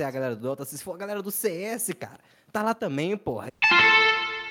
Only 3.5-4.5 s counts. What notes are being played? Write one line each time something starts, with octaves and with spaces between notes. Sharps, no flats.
A5
F4
A4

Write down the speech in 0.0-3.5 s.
se é a galera do Dota, se for a galera do CS, cara. Tá lá também, porra.